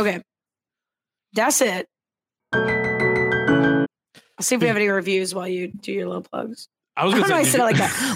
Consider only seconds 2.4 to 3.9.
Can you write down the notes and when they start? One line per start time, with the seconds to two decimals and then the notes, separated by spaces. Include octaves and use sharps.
2.52 B2 F#3 A3 G6
2.68 B6
2.84 B6
3.00 B2 F#3 A3 B6
3.16 B6
3.32 G6
3.47 C#3 E3 A3 C#4 F#6
3.64 G6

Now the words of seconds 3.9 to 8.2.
I'll see if we have any reviews while you do your little plugs. I was do I say, it like that?